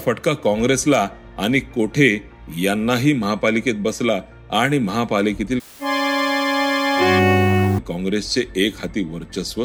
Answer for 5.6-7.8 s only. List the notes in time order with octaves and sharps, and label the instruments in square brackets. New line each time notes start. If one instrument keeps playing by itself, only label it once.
[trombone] C#4 [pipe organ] D5 G#5 C6
[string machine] G2 [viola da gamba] F#4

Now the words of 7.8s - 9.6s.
काँग्रेसचे एक हाती वर्चस्व